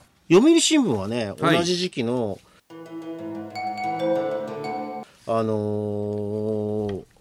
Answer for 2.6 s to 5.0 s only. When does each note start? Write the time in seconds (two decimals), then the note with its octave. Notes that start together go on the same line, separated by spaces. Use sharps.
2.70 E3
2.86 E3
3.02 E3
3.19 G#2
3.35 G#2
3.50 G#2
3.55 F#5
3.67 G#2
3.78 F#5
3.83 E3
3.99 D2 C5
4.15 D3
4.31 D2
4.48 D3
4.64 D2 F#5